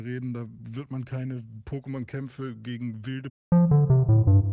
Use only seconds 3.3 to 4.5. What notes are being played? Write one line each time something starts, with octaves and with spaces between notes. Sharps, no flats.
F3
D3
C3
A2
G2